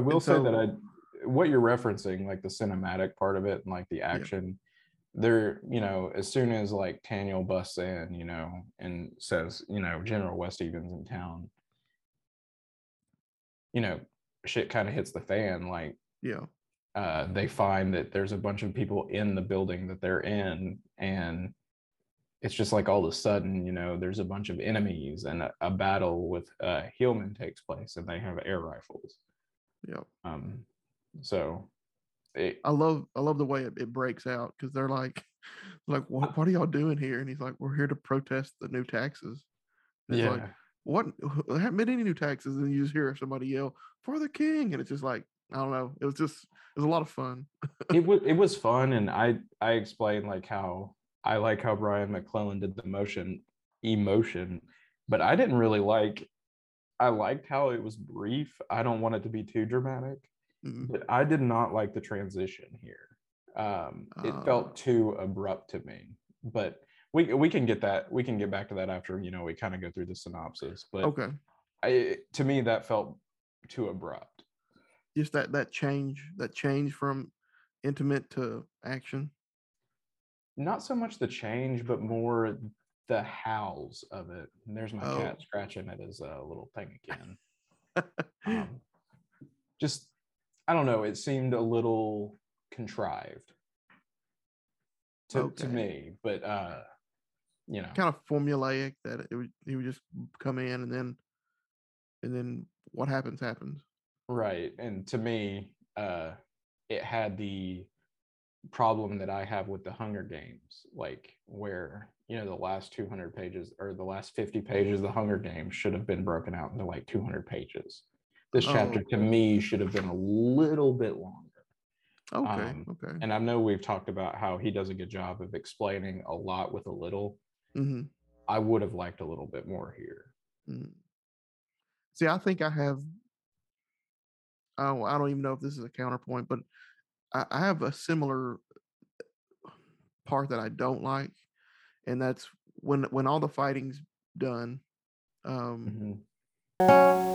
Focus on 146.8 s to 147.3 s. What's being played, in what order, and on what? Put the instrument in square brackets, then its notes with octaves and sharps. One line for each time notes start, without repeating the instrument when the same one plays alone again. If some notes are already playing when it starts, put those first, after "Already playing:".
Already playing: [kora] F#3
C#4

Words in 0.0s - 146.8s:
will And say that I what you're referencing, like the cinematic part of it and like the action, there, you know, as soon as like Taniel busts in, you know, and says, you know, General Westeven's in town, you know, shit kind of hits the fan. Like yeah uh, they find that there's a bunch of people in the building that they're in, and it's just like all of a sudden, you know, there's a bunch of enemies, and a, a battle with uh, Hielmen takes place, and they have air rifles. yeah Um, so it, i love i love the way it, it breaks out because they're like like what, what are y'all doing here? And he's like we're here to protest the new taxes. And it's yeah, like what? There haven't been any new taxes. And you just hear somebody yell for the king. And it's just like i don't know. It was just was a lot of fun it was it was fun, and I I explained like how I like how Brian McClellan did the motion emotion, but I didn't really like. I liked how it was brief. I don't want it to be too dramatic, Mhm. but I did not like the transition here. Um, it Ah. felt too abrupt to me. But we we can get that we can get back to that after you know we kind of go through the synopsis. But okay I, to me that felt too abrupt. Just that that change that change from intimate to action not so much the change, but more the howls of it. And there's my Oh. cat scratching at his uh, little thing again. Um, just, I don't know. It seemed a little contrived to, to me, but uh, you know, kind of formulaic that it would he would just come in and then and then what happens happens right. And to me, uh, it had the problem that I have with the Hunger Games, like where you know the last 200 pages or the last 50 pages of the Hunger Games should have been broken out into like 200 pages. This chapter Oh. to me should have been a little bit longer. okay Um, okay And I know we've talked about how he does a good job of explaining a lot with a little. hmm I would have liked a little bit more here. Mm. See, I think I have. Oh, I don't even know if this is a counterpoint, but I, I have a similar part that I don't like, and that's when when all the fighting's done, um, Mhm.